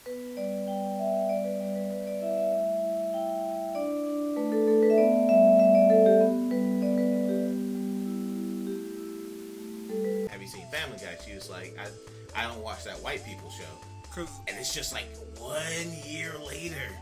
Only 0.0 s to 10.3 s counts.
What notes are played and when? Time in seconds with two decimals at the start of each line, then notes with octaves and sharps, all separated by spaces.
0.06 B3 B4
0.37 G3 D5
0.68 G3 G5
0.99 B3 E5
1.29 G3 D5
1.45 B4
1.60 G3 D5
1.76 B4
1.90 G3 B4
2.07 D5
2.21 E4 E5
2.37 E5
2.52 A3
2.83 E4
3.14 E4 G5
3.44 E4
3.75 D4 D5
4.06 D4
4.36 A3 B4
4.52 A4
4.67 A3 A4
4.83 B4
4.90 E5
4.98 B3 D5
5.29 G3 E5
5.59 G3 E5
5.75 D5
5.90 G3 A4
6.06 G4
6.21 B3
6.51 G3 B4
6.82 B3 D5
6.98 B4
7.13 B3
7.29 G4
7.44 G3
7.75 G3
8.05 E4
8.36 E4
8.67 A3 G4
8.98 E4
9.28 E4
9.59 A3
9.89 G3 A4
10.04 B4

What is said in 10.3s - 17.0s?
Have you seen Family Guy?" She was like, "I, I don't watch that white people show." Cause, And it's just like one year later.